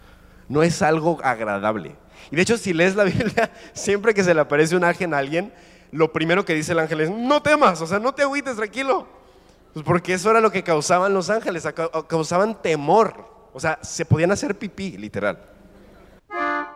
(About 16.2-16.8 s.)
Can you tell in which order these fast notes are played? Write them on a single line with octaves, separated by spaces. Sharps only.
G#4 F4 D5 D4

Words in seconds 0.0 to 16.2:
No es algo agradable. Y de hecho, si lees la Biblia, siempre que se le aparece un ángel a alguien, lo primero que dice el ángel es, no temas, o sea, no te agüites, tranquilo. Pues porque eso era lo que causaban los ángeles, causaban temor. O sea, se podían hacer pipí, literal.